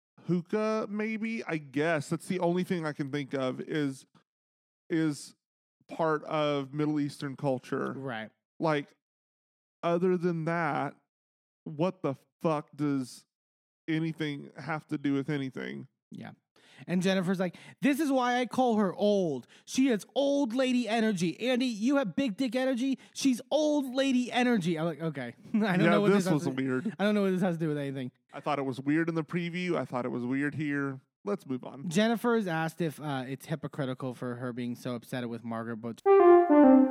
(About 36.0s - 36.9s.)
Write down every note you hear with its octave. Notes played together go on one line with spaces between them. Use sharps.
G4
F4
D4
C4